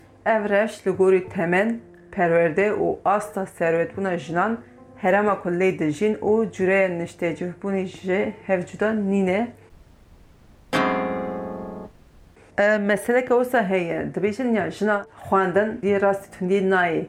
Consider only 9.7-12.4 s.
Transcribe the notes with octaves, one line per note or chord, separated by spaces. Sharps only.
F#2 A2 C#3 G#3 C4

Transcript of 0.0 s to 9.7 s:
serî li temen perwerde û asta servetbûna jinan herema ku lê dijîn û cureya niştecihbûnê ji hevcuda nîne.